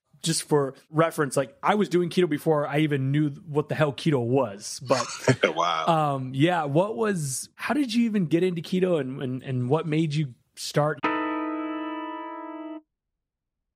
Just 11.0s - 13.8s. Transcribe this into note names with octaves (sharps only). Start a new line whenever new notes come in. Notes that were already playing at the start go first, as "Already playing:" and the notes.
D#4 E4 A4 B4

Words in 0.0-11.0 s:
just for reference, like I was doing keto before I even knew what the hell keto was. But wow, um, yeah, what was? How did you even get into keto, and, and and what made you start?